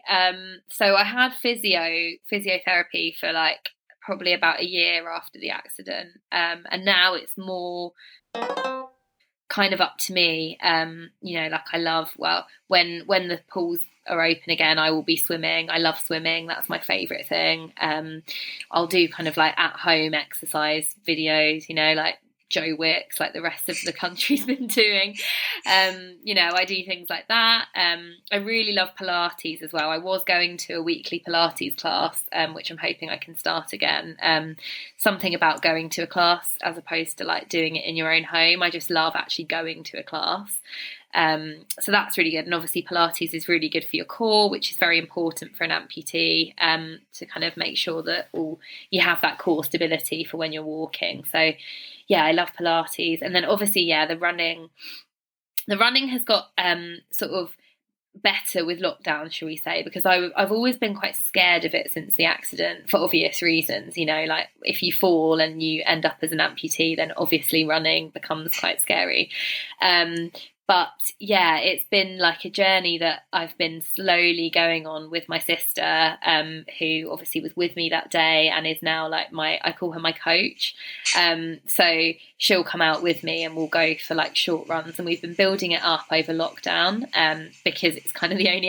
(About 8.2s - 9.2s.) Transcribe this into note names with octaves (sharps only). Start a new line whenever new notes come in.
A#3
B4
C#5
C5
C4